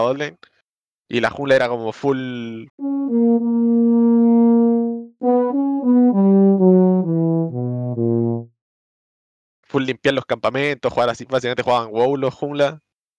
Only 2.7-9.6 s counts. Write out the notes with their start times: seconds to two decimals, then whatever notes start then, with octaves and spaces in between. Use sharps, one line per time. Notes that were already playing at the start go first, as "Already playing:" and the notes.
2.79 C#4
3.09 A#3
3.40 A#3
5.22 B3
5.53 C#4
5.84 B3
6.13 G3
6.59 F#3
7.04 E3
7.51 B2
7.96 A#2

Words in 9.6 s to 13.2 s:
full limpiar los campamentos, jugar así, básicamente jugaban WoW los jungla.